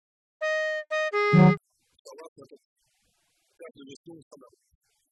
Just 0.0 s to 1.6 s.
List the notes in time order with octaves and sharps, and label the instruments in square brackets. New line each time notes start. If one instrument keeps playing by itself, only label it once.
[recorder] D#5
D#5
G#4
[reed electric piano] D#3 [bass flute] F#3